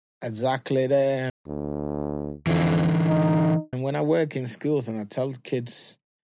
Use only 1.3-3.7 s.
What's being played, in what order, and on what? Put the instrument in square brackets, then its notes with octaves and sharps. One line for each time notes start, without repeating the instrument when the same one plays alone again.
[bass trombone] D2
[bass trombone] F2 [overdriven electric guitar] D3 E3
[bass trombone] D#4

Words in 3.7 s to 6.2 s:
And when I work in schools and I tell kids,